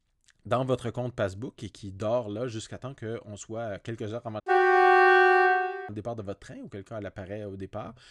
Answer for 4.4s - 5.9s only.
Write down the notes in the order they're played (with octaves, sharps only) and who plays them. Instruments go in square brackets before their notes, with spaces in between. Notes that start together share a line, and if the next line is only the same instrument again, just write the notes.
[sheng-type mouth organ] F#4 G4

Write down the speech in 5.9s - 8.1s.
le départ de votre train ou quelqu'un elle apparaît au départ.